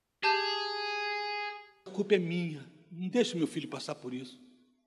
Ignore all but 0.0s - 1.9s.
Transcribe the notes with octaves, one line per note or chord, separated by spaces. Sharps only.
G4 G#4 A5 G6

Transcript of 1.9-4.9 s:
culpa é minha. Não deixe meu filho passar por isso.